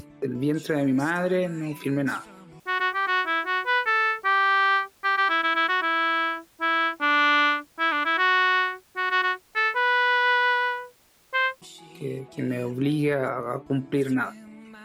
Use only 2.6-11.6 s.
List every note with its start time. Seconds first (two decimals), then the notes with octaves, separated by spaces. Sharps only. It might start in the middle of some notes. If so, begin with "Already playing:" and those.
2.68 F#4
2.80 F#4
2.95 G4
3.07 F#4
3.27 E4
3.46 F#4
3.66 B4
3.86 A4
4.25 G4
5.04 G4
5.18 G4
5.30 E4
5.44 E4
5.56 E4
5.69 F#4
5.82 E4
6.61 E4
7.01 D4
7.80 E4
7.92 D4
8.05 E4
8.18 F#4
8.97 F#4
9.11 F#4
9.23 F#4
9.56 A4
9.76 B4
11.34 C5